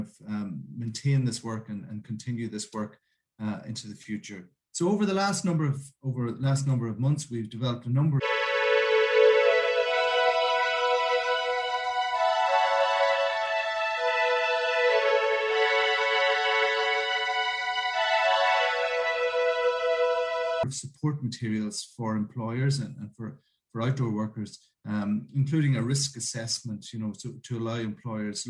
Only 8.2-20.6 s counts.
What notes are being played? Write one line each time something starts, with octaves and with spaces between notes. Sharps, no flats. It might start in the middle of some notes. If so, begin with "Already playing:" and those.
Already playing: A4 B4 C#5
B4 E5
F#5 B5
E5 A5
C#5 F#5
E5 A5
E5 A5
B4 E5
B4
A4 C#5
A4
F#5 B5
F#5 B5
E5 A5
C#5 F#5
B4 E5